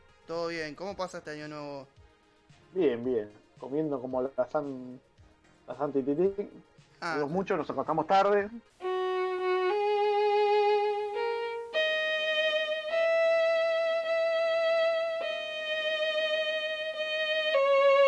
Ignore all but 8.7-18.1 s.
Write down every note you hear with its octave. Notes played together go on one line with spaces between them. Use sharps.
F#4
F#4
G#4
A#4
D#5
E5
E5
D#5
D#5
C#5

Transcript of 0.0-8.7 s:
Todo bien, ¿cómo pasaste año nuevo? Bien, bien. Comiendo como la san... La Santi Titi. Ah, Digo mucho, nos acostamos tarde.